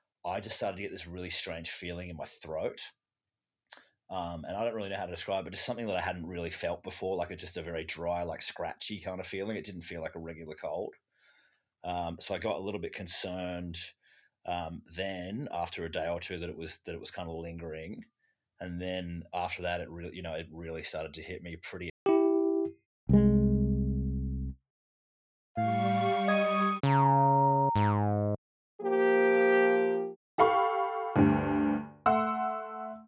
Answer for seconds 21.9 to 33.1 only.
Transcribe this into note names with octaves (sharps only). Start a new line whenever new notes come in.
E4 G4
C2 G#3
A2 G3 F5 C#6
D#5 D#6 G#6
C#3 A#5
G#2
F3 A#3 G4
G4 A4 F5 B5 C#6
D2 G2
A3 F#5 C6 E6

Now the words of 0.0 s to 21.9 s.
I just started to get this really strange feeling in my throat. Um, and I don't really know how to describe it. It's something that I hadn't really felt before, like a, just a very dry, like scratchy kind of feeling. It didn't feel like a regular cold. Um, so I got a little bit concerned um, then after a day or two that it was that it was kind of lingering. And then after that, it really, you know, it really started to hit me pretty